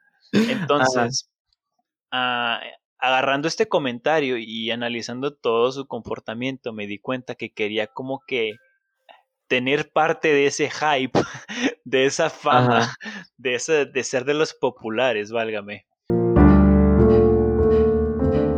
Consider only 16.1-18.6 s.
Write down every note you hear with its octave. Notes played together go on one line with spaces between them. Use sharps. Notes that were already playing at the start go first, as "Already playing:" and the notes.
Already playing: A#2 F3 A#3
D2 D3 G3 D4
A#2 A3
D#2 D#3 A3
D#2 D3 A3 C4
D4